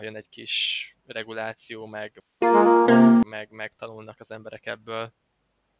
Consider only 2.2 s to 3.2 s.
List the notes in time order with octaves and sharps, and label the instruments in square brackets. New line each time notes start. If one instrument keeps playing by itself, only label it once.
[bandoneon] A#3 [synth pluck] F4
[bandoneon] G#3
A#3
[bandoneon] C3 [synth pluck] A#3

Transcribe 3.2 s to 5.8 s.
meg, megtanulnak az emberek ebből.